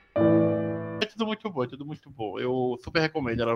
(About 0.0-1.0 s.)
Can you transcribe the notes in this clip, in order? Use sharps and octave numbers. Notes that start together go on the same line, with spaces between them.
A2 E3 D5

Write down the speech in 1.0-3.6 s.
é tudo muito bom, é tudo muito bom. Eu super recomendo Era